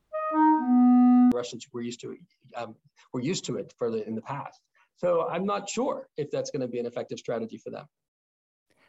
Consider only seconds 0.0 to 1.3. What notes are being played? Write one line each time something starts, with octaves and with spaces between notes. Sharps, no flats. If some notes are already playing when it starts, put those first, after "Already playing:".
D#5
D#4
B3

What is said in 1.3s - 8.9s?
Russians were used to um, were used to it for the, in the past. So I'm not sure if that's going to be an effective strategy for them.